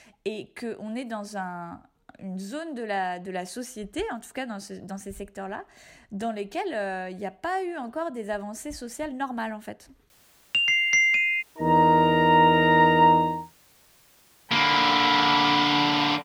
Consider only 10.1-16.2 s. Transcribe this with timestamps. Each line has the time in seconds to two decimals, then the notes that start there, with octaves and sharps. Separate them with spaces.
10.55 F7
10.68 C7
10.93 C7
11.14 D#7
11.58 E2 D#4 A#4 A#5
14.51 D3 A#3 B5